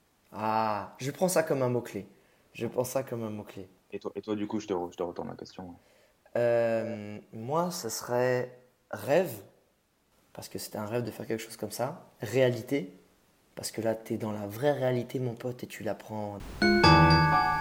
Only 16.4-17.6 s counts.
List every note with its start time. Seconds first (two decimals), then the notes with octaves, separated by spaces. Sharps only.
16.62 G#3 F4 F#6 C#7
16.84 E2 D#3 A5 D6 G#6
17.10 G#6
17.32 F#5 G#5 D6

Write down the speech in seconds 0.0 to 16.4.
Ah, je prends ça comme un mot-clé. Je prends ça comme un mot-clé. Et toi, et toi, du coup, je te, je te retourne la question. Euh, moi, ce serait rêve, parce que c'était un rêve de faire quelque chose comme ça. Réalité, parce que là, tu es dans la vraie réalité, mon pote, et tu la prends